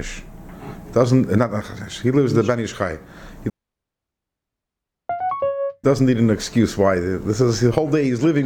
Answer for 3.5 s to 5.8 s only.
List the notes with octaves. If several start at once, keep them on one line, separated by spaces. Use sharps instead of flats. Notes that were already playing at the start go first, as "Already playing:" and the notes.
F5
F#5
C#6
C#5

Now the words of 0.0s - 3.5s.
Ish. Doesn't not the Chazon He lives the Ben Ish He